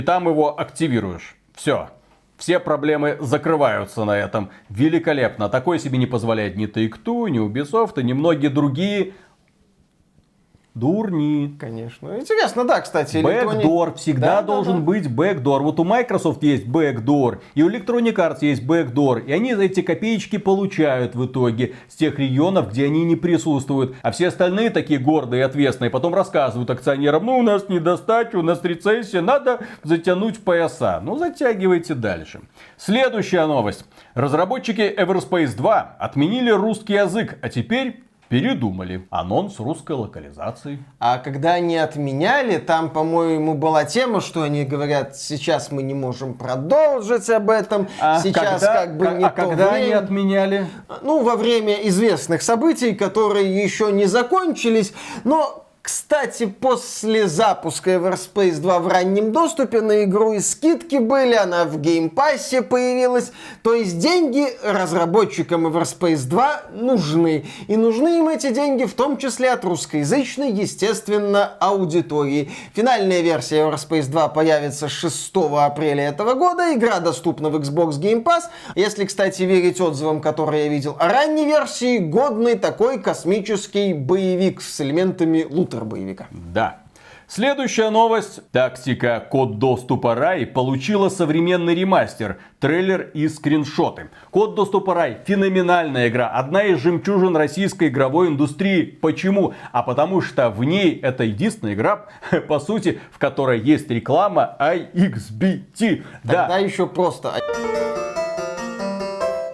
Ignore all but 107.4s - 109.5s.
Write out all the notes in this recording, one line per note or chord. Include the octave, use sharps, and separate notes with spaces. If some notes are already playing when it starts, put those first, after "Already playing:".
Already playing: D5
A#4
A#3
A4
D4
A4
F3
E4
F3
A#3
G3
G3
E4 C5